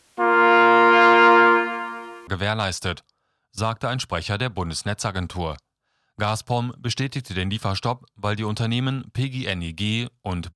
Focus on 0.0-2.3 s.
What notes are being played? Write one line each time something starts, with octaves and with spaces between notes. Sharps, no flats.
A#3 F4